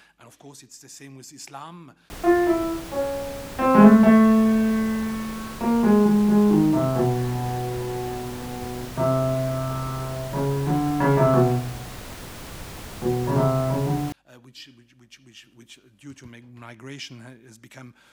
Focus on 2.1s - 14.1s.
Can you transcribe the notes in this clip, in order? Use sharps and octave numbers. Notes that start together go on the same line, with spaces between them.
F4
E4
C#4
C4
G#3
A3
A3
A#3
G#3
G#3
G#3
D#3
C3
B2
C3
C#3
D3
C#3
C3
B2
B2
C#3
C3
C#3
D3